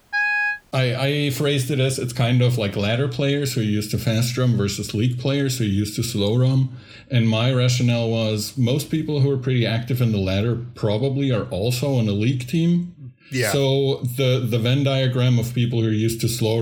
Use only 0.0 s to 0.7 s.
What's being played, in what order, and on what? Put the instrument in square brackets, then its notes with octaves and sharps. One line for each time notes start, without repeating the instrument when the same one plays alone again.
[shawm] G#5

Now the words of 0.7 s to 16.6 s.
I, I phrased it as it's kind of like ladder players who are used to fast ROM versus league players who are used to slow ROM. And my rationale was most people who are pretty active in the ladder probably are also on a league team. Yeah. So the the Venn diagram of people who are used to slow